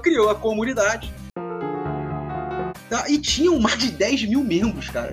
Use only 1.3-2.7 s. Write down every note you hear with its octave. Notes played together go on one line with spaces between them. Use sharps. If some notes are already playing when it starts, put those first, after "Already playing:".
F3 A#4
A4
D3 G#4
F#4
D2
D2
F#4
D2 F4
F#4
F3